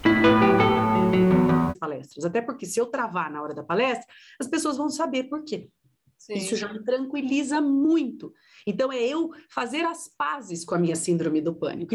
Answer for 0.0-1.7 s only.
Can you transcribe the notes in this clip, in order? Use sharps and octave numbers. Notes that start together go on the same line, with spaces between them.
A2 E4
A2 B4
F#3 G4
A2 A4
A2
F#3
F#3
E2
E2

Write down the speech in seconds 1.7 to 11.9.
palestras, até porque se eu travar na hora da palestra, as pessoas vão saber por quê. Sim. Isso já me tranquiliza muito. Então, é eu fazer as pazes com a minha síndrome do pânico.